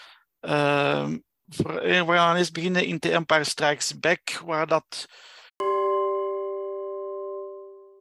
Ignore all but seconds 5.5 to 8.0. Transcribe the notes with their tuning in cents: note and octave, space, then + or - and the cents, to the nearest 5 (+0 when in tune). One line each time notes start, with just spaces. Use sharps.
G4 +0 D5 +0 C6 +0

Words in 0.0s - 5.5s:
Eh, we gaan eens beginnen in The Empire Strikes Back, waar dat